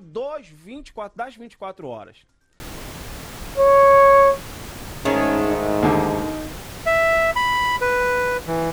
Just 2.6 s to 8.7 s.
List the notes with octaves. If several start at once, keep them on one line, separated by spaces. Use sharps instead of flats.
C#5
G#2 D#3 G#3 A3 C#4
D#4
D#2 D3
E5
B5
B4
E3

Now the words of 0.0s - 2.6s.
dos 24, das 24 horas.